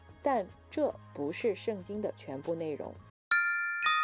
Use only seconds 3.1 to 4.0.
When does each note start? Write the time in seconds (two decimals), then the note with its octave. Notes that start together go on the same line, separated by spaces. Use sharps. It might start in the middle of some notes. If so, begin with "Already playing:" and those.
3.31 F6 A6 D7
3.83 D#6 A#6 D#7